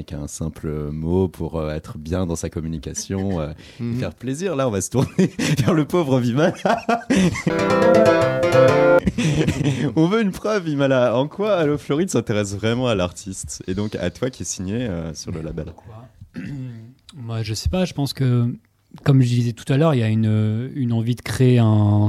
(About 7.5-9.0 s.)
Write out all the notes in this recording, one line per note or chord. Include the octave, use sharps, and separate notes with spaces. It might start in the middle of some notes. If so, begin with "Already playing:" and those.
Already playing: E3 G3
D4
C4
A#3
A3
E3 G3
C3
F3
C3 E3
D3 F3